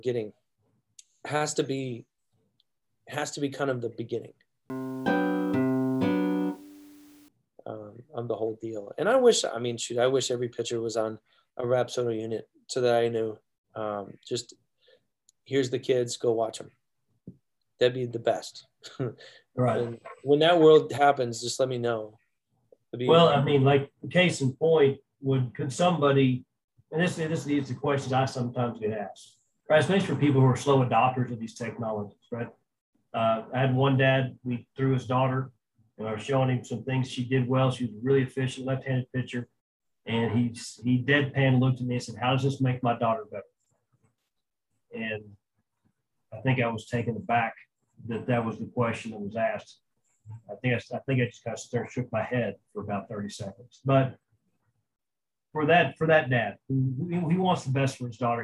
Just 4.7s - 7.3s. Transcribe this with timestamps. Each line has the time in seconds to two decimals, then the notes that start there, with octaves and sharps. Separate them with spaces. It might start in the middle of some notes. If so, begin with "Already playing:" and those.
Already playing: C3
5.06 F#3 B3 D4 G5
5.53 C3
6.01 F#3 B3 D4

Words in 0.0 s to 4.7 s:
getting has to be has to be kind of the beginning